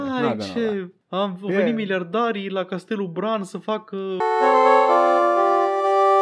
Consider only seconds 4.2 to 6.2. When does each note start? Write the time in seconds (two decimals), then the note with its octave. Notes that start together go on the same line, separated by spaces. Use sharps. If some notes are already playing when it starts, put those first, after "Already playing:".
Already playing: F#4 A4
4.41 C4 C#5
4.53 C5
4.64 C#5
4.88 F4 D5
5.36 G4
5.83 G4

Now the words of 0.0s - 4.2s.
Da, N-a e gândit la- ce... Am E- venit miliardarii la Castelul Bran să facă